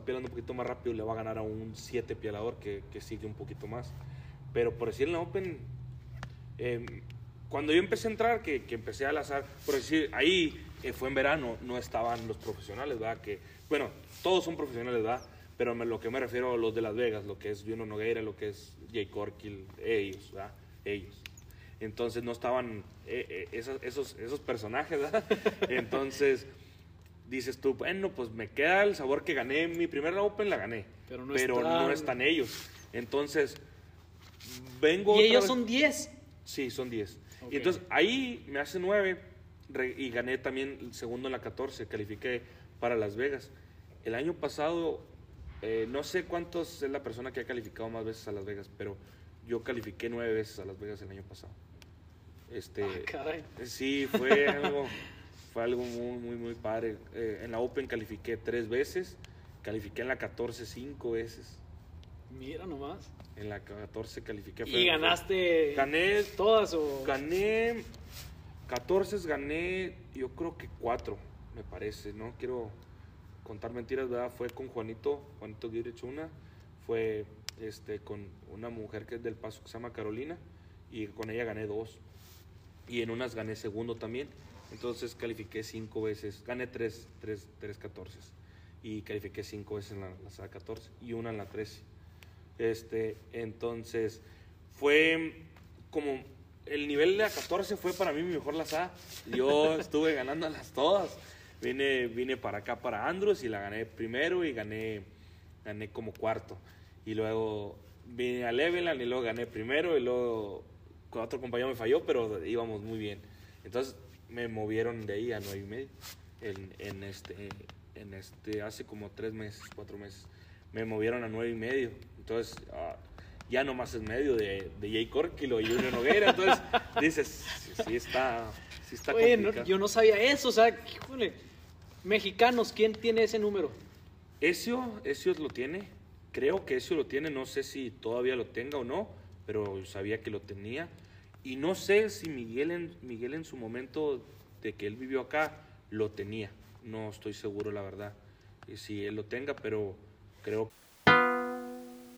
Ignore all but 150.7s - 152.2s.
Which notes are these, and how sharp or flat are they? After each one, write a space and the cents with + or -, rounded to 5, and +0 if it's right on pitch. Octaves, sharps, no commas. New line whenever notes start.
B3 +0 F4 +0